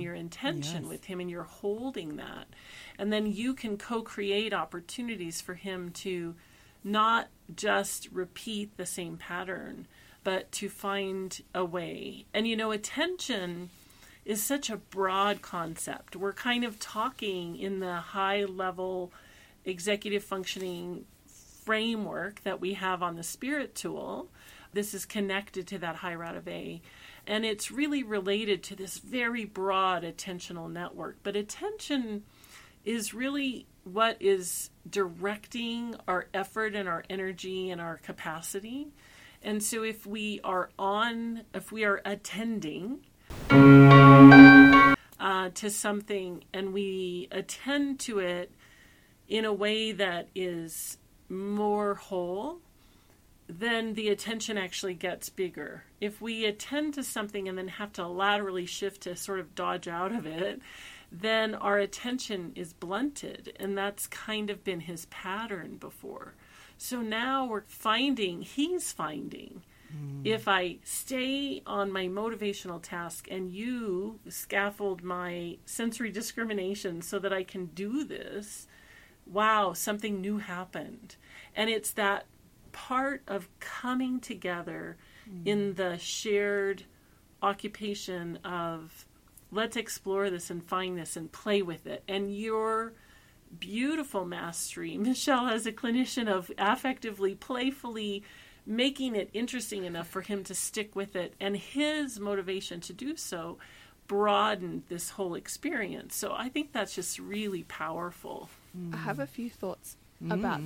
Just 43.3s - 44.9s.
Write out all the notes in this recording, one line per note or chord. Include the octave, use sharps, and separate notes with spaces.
C#3 C#4
C#4
G5
C#4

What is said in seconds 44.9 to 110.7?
uh, to something and we attend to it in a way that is more whole then the attention actually gets bigger. If we attend to something and then have to laterally shift to sort of dodge out of it, then our attention is blunted. And that's kind of been his pattern before. So now we're finding, he's finding, Hmm. if I stay on my motivational task and you scaffold my sensory discrimination so that I can do this, wow, something new happened. And it's that part of coming together hmm. in the shared occupation of let's explore this and find this and play with it. And your beautiful mastery, Michelle, as a clinician, of affectively, playfully making it interesting enough for him to stick with it, and his motivation to do so broadened this whole experience. So I think that's just really powerful. I have a few thoughts about mm.